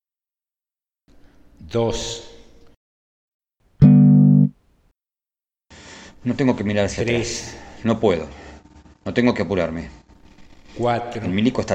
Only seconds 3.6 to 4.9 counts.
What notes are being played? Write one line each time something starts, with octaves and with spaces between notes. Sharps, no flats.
D3 G3 B3